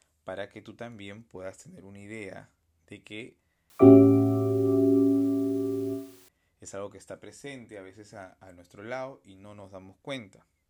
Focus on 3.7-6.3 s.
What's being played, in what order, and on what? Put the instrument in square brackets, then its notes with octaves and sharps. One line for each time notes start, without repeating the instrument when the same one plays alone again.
[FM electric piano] A2 C#4 F#4 G4 E5 D6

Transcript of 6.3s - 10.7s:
es algo que está presente a veces a, nuestro lado y no nos damos cuenta,